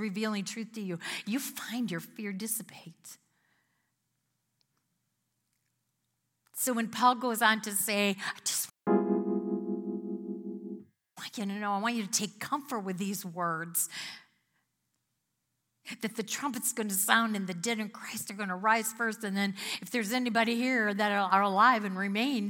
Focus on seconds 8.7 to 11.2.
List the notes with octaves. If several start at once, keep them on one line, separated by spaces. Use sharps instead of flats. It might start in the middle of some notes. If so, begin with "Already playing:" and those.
G3 G#3 B3 E4 F4 G#4